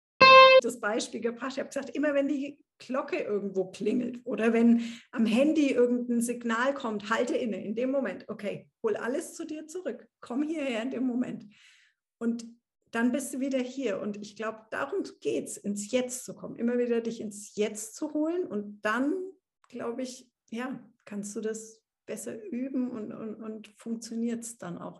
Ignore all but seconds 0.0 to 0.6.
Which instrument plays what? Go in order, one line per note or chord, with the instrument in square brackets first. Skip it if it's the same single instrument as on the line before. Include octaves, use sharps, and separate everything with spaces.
[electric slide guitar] C5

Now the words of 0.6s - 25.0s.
das Beispiel gebracht. Ich habe gesagt, immer wenn die Glocke irgendwo klingelt oder wenn am Handy irgendein Signal kommt, halte inne in dem Moment. Okay, hol alles zu dir zurück. Komm hierher in dem Moment. Und dann bist du wieder hier. Und ich glaube, darum geht es, ins Jetzt zu kommen, immer wieder dich ins Jetzt zu holen. Und dann, glaube ich, ja, kannst du das besser üben und, und, und funktioniert es dann auch